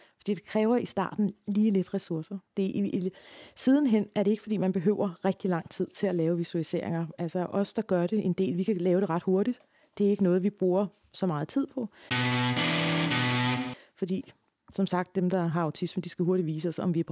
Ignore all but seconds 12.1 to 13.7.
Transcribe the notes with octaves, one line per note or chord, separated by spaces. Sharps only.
B2
E3 D4
B2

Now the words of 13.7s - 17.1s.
fordi som sagt, dem, der har autisme, de skal hurtigt vise os, om vi er på